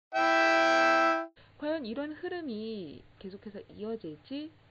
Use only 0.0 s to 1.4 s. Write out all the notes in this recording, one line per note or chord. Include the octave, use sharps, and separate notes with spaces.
E4 E5 G5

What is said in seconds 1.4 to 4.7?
과연 이런 흐름이 계속해서 이어질지